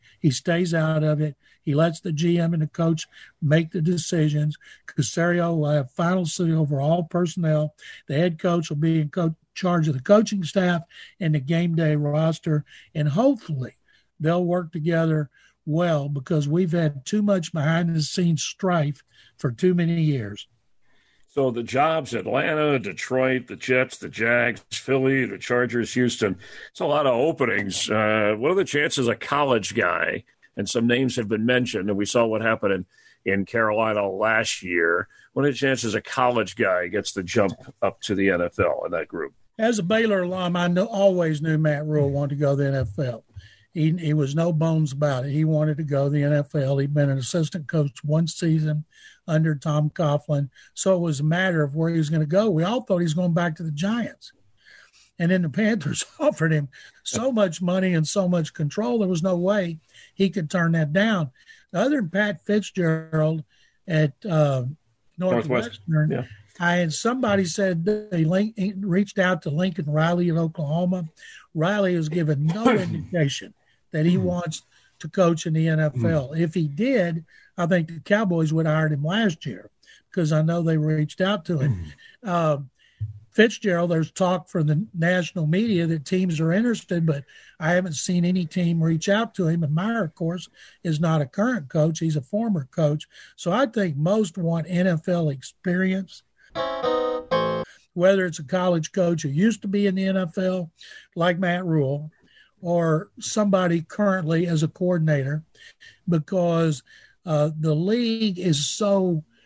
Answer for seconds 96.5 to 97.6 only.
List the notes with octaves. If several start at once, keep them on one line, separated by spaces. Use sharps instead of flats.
C4 C#4 E4
B3 C4 D#4
A1 C4 C5 G#5 C6 C#6